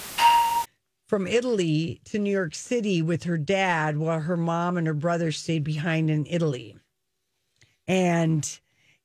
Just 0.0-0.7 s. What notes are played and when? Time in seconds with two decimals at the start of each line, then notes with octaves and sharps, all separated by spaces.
0.18 A#5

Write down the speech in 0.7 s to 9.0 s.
from Italy to New York City with her dad while her mom and her brother stayed behind in Italy. And